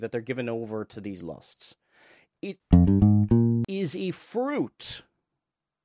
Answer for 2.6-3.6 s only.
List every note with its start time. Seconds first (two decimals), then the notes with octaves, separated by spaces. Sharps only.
2.73 F2
2.87 G2
3.02 G#2
3.31 A#2